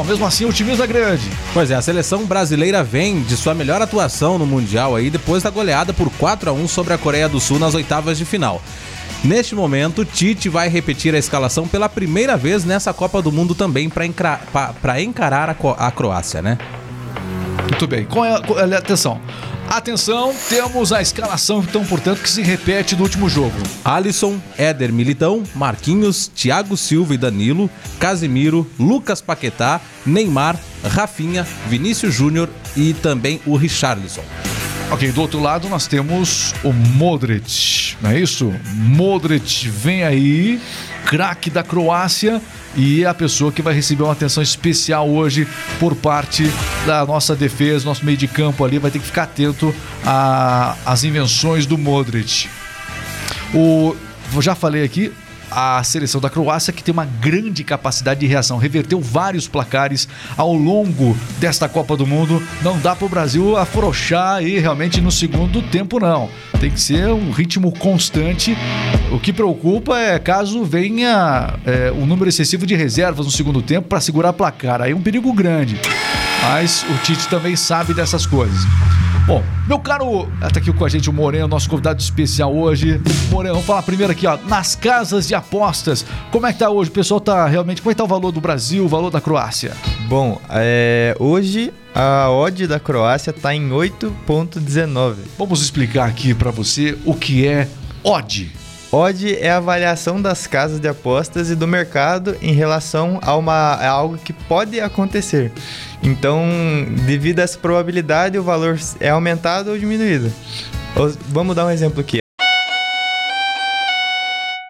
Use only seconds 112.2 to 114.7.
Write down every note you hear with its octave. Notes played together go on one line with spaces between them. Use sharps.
F#5
F#5
G5
G5
F#5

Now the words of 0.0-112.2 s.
Mesmo assim, o é grande. Pois é, a seleção brasileira vem de sua melhor atuação no Mundial aí depois da goleada por 4 a 1 sobre a Coreia do Sul nas oitavas de final. Neste momento, Tite vai repetir a escalação pela primeira vez nessa Copa do Mundo também para encarar a, a, Croácia, né? Muito bem. Qual é, qual é, atenção. Atenção, temos a escalação, então, portanto, que se repete do último jogo. Alisson, Éder Militão, Marquinhos, Thiago Silva e Danilo, Casimiro, Lucas Paquetá, Neymar, Rafinha, Vinícius Júnior e também o Richarlison. Ok, do outro lado nós temos o Modric, não é isso? Modric vem aí, craque da Croácia e é a pessoa que vai receber uma atenção especial hoje por parte da nossa defesa, nosso meio de campo ali, vai ter que ficar atento às invenções do Modric. O, já falei aqui, a seleção da Croácia, que tem uma grande capacidade de reação, reverteu vários placares ao longo desta Copa do Mundo. Não dá para o Brasil afrouxar aí realmente no segundo tempo, não. Tem que ser um ritmo constante. O que preocupa é caso venha é, um número excessivo de reservas no segundo tempo para segurar placar. Aí é um perigo grande. Mas o Tite também sabe dessas coisas. Bom, meu caro, tá aqui com a gente o Moreno, nosso convidado especial hoje. Moreno, vamos falar primeiro aqui, ó, nas casas de apostas. Como é que tá hoje? O pessoal tá realmente, como é que tá o valor do Brasil, o valor da Croácia? Bom, é, hoje a odd da Croácia tá em 8.19. Vamos explicar aqui para você o que é odd. Odd é a avaliação das casas de apostas e do mercado em relação a, uma, a algo que pode acontecer. Então, devido a essa probabilidade, o valor é aumentado ou diminuído. Vamos dar um exemplo aqui.